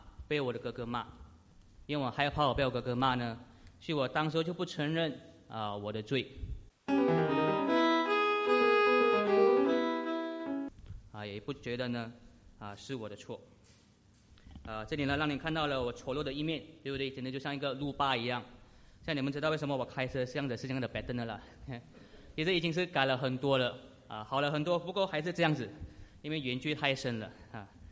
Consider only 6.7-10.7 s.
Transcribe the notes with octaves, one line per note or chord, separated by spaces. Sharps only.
C#4 G4
B3
E3
D#3
C#3 D#4
D#3
G3
C#4
B3 E4
G#4
B3 G#4
A#3
B3
A#3
G#3
G#3 G4
A#3
B3
C#4
B3 E4
E4
C#4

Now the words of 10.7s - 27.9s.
啊也不觉得呢啊是我的错，啊这里呢让你看到了我丑陋的一面，对不对？真的就像一个路霸一样。像你们知道为什么我开车这样的是这样的 bad 的了？其实已经是改了很多了，啊好了很多，不过还是这样子，因为原罪太深了啊，